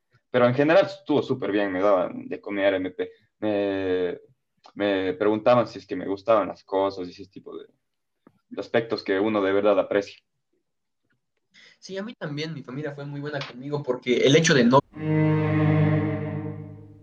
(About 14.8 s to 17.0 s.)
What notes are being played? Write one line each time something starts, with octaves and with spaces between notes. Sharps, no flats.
G#2 D3 D#3